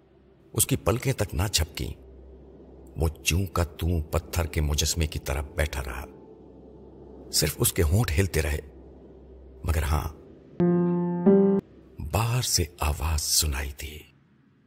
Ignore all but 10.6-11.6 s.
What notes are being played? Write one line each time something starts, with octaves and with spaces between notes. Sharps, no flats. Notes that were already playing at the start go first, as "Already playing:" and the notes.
Already playing: F3
G3